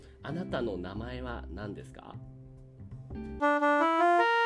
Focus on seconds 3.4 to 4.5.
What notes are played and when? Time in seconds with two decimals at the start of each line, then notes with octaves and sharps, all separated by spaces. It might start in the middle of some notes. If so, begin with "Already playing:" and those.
3.41 D4
3.61 D4
3.80 E4
3.99 F4
4.19 A#4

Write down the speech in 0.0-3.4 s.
あなたの名前は何ですか